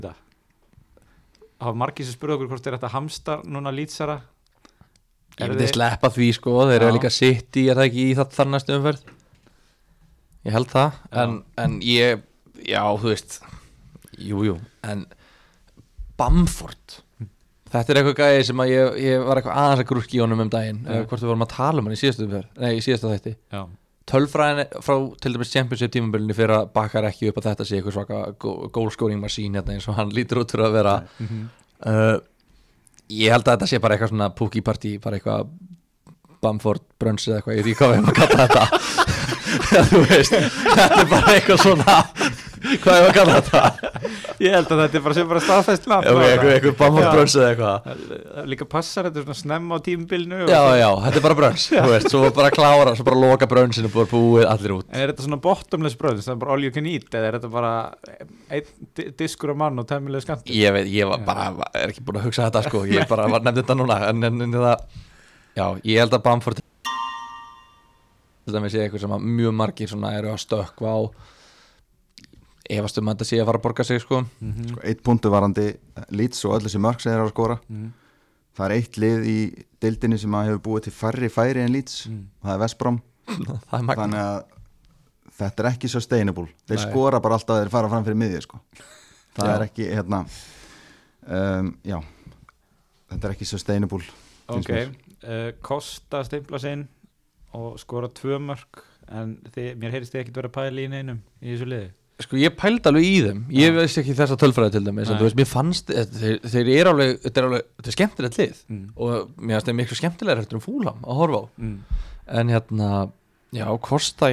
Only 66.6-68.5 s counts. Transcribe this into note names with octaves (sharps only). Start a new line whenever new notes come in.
A#5 C6 D6 A#6 F7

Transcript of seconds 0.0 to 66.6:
þetta? Það var margir sem spurði okkur hvort er þetta hamsta núna Leedsara Ég myndi þið- sleppa því sko, þeir eru líka sitt í er það ekki í það þar næstu umferð? Ég held það en, en ég, já þú veist Jú, jú En Bamford Þetta er eitthvað gæði sem að ég, ég var eitthvað aðeins að grúski í honum um daginn eða hvort við vorum að tala um hann í síðastu umferð Nei, í síðasta þætti. Já, Tölfræðin frá til dæmis Championship tímabilinu fyrir að bakkar ekki upp að þetta sé eitthvað svaka goalscoring machine hérna eins og hann lítur út fyrir að vera. Mhm. uh, Ég held að þetta sé bara eitthvað svona pookie party, bara eitthvað Bamford brunch eða eitthvað, ég veit ekki hvað við erum að kalla þetta. Þú veist, þetta er bara eitthvað svona hvað er að kalla þetta? Ég held að þetta er bara sem bara staðfæst nafn Ok, eitthvað, Já. brunch eða eitthvað. Það líka passar þetta er svona snemma á tímubilnu Já, já, þetta er bara brunch, þú veist, svo bara klára svo bara loka brunchinu, bara búið allir út. En er þetta svona bottomless bröð, það er bara all you can eat eða er þetta bara einn di- diskur á mann og tæmilega skant Ég veit, ég var bara, er ekki búin að hugsa þetta sko, ég bara var nefnd þetta núna en, en, en það, já, ég held að Bamford